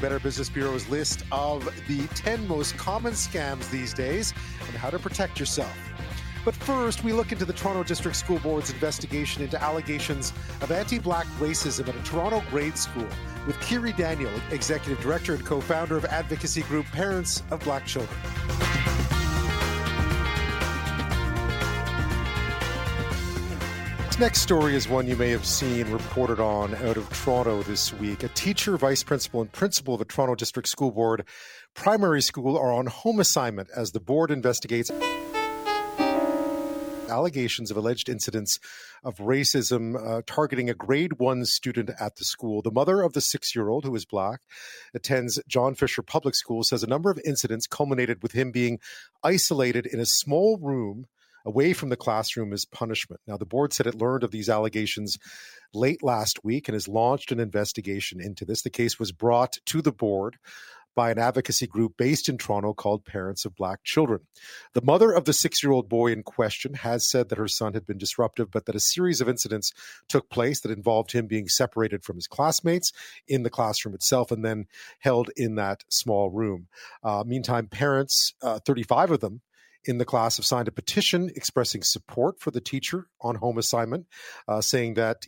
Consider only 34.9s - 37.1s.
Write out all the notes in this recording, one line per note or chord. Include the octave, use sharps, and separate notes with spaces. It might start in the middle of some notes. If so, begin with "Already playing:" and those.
Already playing: D4 E4
B4
A4
G#4
C#4 D#4 G4
D4 E4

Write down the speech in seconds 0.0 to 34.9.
Better Business Bureau's list of the 10 most common scams these days and how to protect yourself. But first, we look into the Toronto District School Board's investigation into allegations of anti black racism at a Toronto grade school with Kearie Daniel, Executive Director and co founder of advocacy group Parents of Black Children. next story is one you may have seen reported on out of Toronto this week. A teacher, vice principal, and principal of the Toronto District School Board primary school are on home assignment as the board investigates